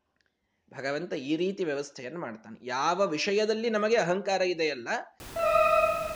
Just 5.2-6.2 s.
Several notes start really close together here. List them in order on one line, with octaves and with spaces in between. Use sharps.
E5 E6 D#5 D#6